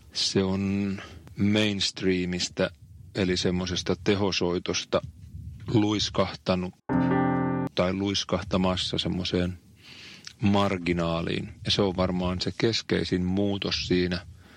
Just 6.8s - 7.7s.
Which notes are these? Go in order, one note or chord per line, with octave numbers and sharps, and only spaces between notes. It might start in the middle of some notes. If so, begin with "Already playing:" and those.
F2 C3 D4
D4 G4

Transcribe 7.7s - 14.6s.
tai luiskahtamassa semmoiseen marginaaliin. Ja se on varmaan se keskeisin muutos siinä,